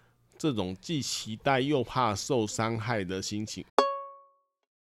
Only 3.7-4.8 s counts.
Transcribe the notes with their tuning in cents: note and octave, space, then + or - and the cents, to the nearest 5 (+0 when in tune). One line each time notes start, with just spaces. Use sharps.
C#5 +0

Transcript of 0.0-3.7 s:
这种既期待又怕受伤害的心情。